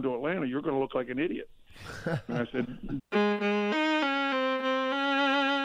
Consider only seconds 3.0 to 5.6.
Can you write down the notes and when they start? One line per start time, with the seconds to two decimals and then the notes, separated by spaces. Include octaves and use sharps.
3.12 G#3
3.41 G#3
3.72 D#4
4.02 C#4
4.32 C4
4.62 C4
4.92 C#4